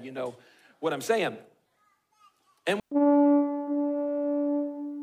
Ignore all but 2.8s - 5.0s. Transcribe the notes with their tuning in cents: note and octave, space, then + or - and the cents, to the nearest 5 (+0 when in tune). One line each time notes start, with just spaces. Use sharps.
D4 -35
D4 -25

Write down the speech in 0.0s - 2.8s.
you know what i'm saying. And